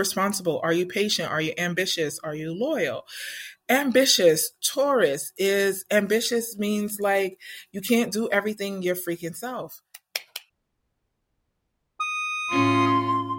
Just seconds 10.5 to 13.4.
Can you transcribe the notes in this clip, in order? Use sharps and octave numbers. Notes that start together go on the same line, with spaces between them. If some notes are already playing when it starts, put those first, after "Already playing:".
D#6
A2 C#4 F4 C6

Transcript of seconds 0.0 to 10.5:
responsible? Are you patient? Are you ambitious? Are you loyal? Ambitious, Taurus is ambitious means like you can't do everything your freaking self.